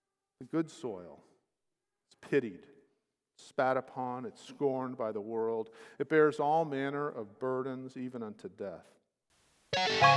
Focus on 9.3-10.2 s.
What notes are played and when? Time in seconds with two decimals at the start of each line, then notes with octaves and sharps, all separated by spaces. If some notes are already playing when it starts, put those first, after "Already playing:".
9.74 C#5 F#5
9.87 G3 A4
10.02 C#3 C5 F5 G#5 C#6